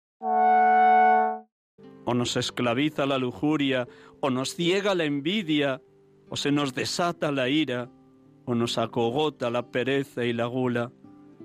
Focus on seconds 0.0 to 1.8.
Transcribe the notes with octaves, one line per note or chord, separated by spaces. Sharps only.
A3 F#5